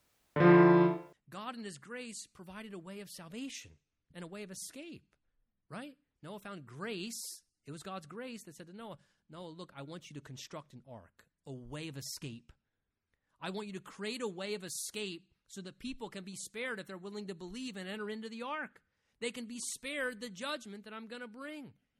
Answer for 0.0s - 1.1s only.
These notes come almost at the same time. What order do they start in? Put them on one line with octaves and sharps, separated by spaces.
D3 F3 F4 E4